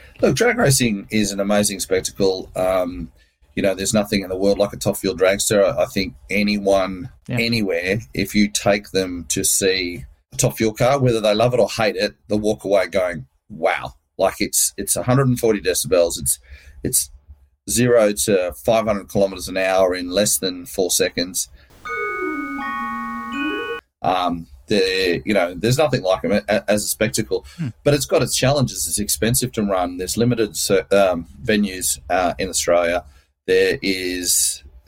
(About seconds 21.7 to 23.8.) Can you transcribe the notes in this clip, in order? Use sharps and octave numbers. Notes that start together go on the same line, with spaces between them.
A#4 D#6 F#6 C#7
G#4
F#4
D#4
C#4
C#4
A#3 G#5 C#6 A#6
A#3
C#4 F#6 D#7 F#7
D#4
G#4
A#4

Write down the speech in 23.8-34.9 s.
Um, you know, there's nothing like them as a spectacle, hmm. but it's got its challenges. It's expensive to run. There's limited um, venues uh, in Australia. There is